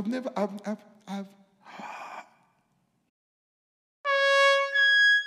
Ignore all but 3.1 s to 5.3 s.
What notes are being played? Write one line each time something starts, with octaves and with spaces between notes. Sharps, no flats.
C#5
G#6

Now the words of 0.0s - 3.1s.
I've never, I've, I've, I've.